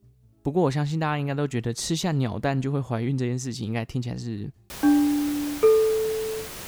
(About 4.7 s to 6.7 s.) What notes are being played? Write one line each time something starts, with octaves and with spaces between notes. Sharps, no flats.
D4
A4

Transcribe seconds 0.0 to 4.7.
不过我相信大家应该都觉得吃下鸟蛋就会怀孕这件事情，应该听起来是